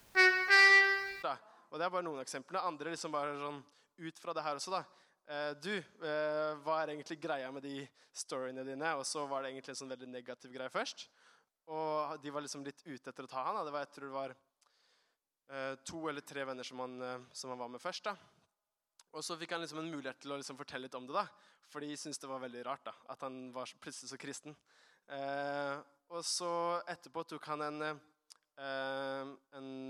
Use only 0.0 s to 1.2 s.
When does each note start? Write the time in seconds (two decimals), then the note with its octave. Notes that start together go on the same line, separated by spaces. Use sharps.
0.16 F#4
0.50 G4